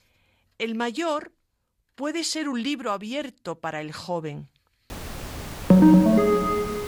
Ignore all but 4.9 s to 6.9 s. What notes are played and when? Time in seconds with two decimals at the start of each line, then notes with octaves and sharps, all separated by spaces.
5.70 F#3
5.82 D#4
5.94 F#3
6.06 A3
6.17 G#4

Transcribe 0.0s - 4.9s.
El mayor puede ser un libro abierto para el joven.